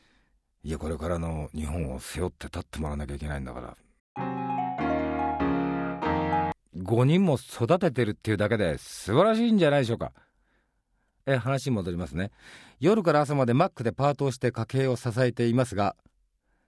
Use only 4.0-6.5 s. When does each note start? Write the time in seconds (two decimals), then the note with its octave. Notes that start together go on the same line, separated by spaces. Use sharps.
4.16 C3 F#3 C4 G#5
4.37 G#5
4.50 G#5
4.58 F#5
4.78 D#2 D#3 A#3 C#4 F4 F5
4.90 D#5
4.99 F5
5.19 G#5
5.39 C#2 C#3 F3 A#3 C#4
6.02 F2 D#3 A#3 D#4 A#5
6.32 G#5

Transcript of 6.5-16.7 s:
5人も育ててるっていうだけで素晴らしいんじゃないでしょうか。え、話に戻りますね。夜から朝までマックでパートをして家計を支えていますが、